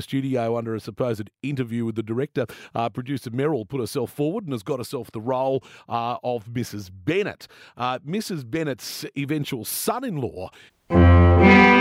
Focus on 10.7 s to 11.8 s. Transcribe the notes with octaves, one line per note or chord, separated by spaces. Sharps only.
F2
G3 B3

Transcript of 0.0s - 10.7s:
studio under a supposed interview with the director. Uh, producer Merrill put herself forward and has got herself the role uh, of Mrs. Bennett. Uh, Mrs. Bennett's eventual son-in-law